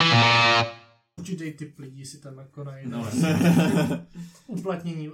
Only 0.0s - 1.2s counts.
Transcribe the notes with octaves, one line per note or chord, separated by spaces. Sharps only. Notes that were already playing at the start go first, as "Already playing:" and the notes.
E3
A#2
A#2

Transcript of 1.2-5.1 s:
určitý typ lidí si tam jako najde. No, Uplatněním.